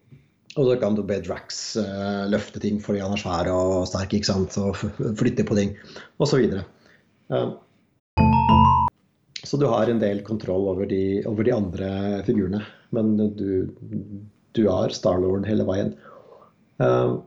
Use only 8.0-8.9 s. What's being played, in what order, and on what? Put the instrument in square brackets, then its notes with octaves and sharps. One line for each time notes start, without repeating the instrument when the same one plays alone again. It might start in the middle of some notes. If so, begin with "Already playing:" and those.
[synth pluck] E2 C3 E3 A3 [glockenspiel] A5
[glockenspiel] A#5
[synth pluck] E2 C3 E3 A3 [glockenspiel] B5
[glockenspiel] C6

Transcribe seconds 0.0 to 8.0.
Og så kan du be Drax løfte ting fordi han er svær og sterk ikke sant? og flytte på ting osv. Så,